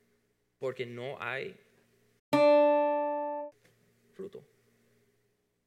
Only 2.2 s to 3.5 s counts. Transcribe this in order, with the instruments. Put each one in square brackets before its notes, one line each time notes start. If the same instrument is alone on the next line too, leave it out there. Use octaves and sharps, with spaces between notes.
[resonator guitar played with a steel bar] D4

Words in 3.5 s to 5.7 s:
fruto.